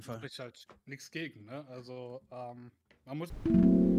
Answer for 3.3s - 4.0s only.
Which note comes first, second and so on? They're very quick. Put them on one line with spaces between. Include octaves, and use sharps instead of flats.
E4 A#3 F#3 A3 C4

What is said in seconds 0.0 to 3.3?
Fall. Spricht halt nichts gegen, ne? Also, ähm, man muss